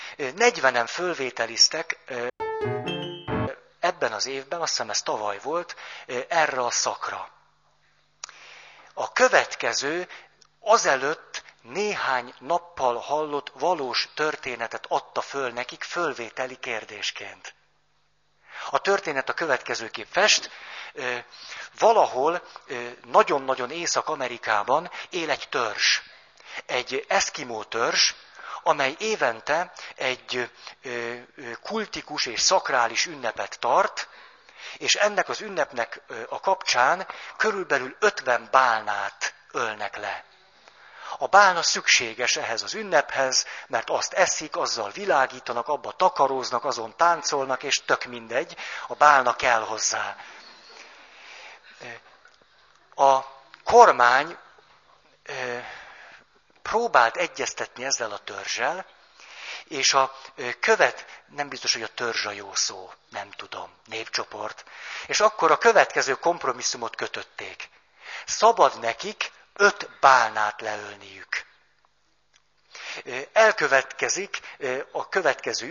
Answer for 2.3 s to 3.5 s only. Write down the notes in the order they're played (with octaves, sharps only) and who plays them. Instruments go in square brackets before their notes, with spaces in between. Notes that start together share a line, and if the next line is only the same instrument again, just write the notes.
[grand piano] A4
B2 G#4
D3 F3 E7 G7
F#7
B1 F2 A2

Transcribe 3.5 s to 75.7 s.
ebben az évben, azt hiszem ez tavaly volt, erre a szakra. A következő azelőtt néhány nappal hallott valós történetet adta föl nekik fölvételi kérdésként. A történet a következőképp fest. Valahol nagyon-nagyon Észak-Amerikában él egy törzs. Egy eszkimó törzs, amely évente egy kultikus és szakrális ünnepet tart, és ennek az ünnepnek a kapcsán körülbelül 50 bálnát ölnek le. A bálna szükséges ehhez az ünnephez, mert azt eszik, azzal világítanak, abba takaróznak, azon táncolnak, és tök mindegy, a bálna kell hozzá. A kormány próbált egyeztetni ezzel a törzsel, és a követ, nem biztos, hogy a törzs a jó szó, nem tudom, népcsoport. És akkor a következő kompromisszumot kötötték. Szabad nekik öt bálnát leölniük. Elkövetkezik a következő